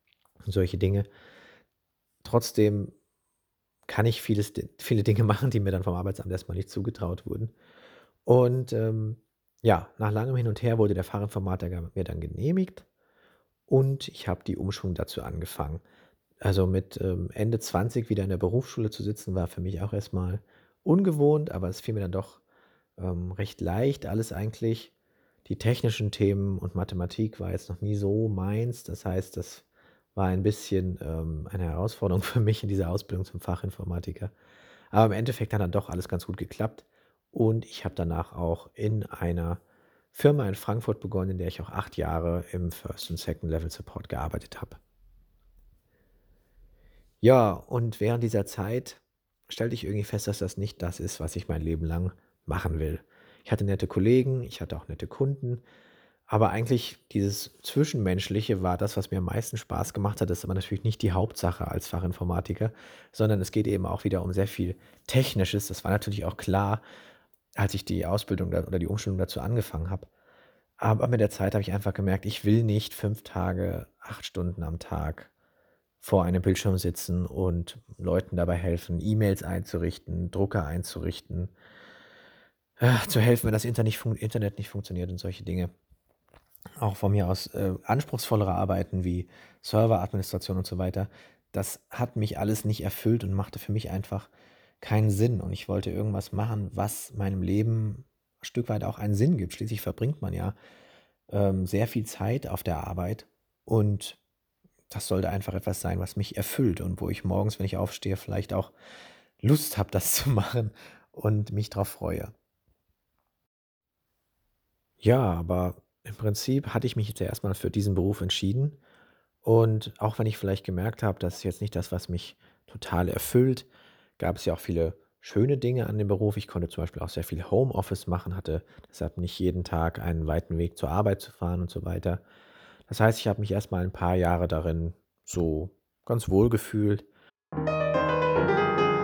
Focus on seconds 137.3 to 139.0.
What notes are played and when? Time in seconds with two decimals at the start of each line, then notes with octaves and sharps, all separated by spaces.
137.53 D#2 D#3
137.67 D#5
137.80 D5
137.94 D#2 D#3 C5
138.09 B4
138.22 B4
138.35 G1 F#2 D3 F3 A#4
138.48 G4
138.57 G#4
138.77 D3 F3 G#4